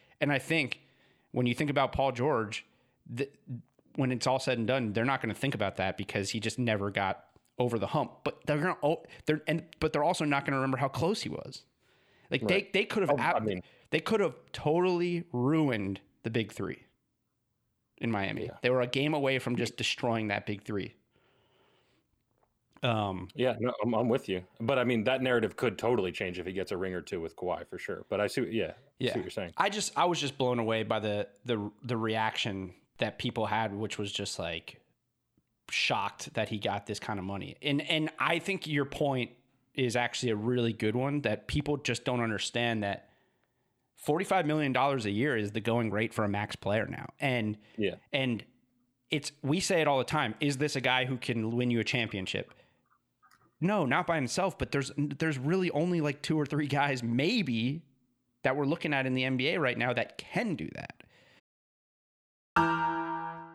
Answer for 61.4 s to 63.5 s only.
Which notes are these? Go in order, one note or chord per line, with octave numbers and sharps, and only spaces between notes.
E3 A#5 D6 F6 G6 E7